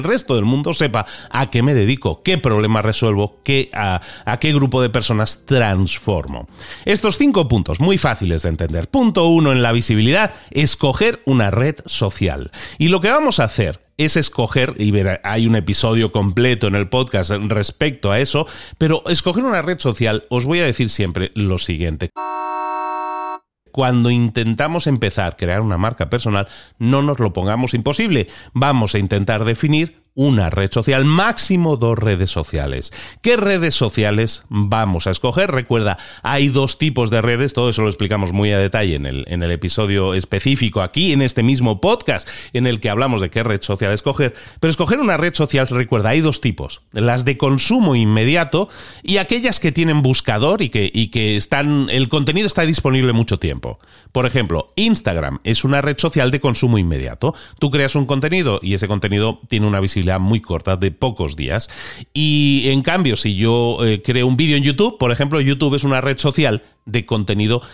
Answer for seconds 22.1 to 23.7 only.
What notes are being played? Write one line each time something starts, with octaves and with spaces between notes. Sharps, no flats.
D#4 F#4 E6